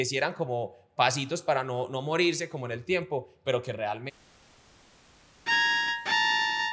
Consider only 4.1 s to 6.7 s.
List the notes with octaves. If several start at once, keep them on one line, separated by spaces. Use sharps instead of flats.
A#5 G#6
A5 A#5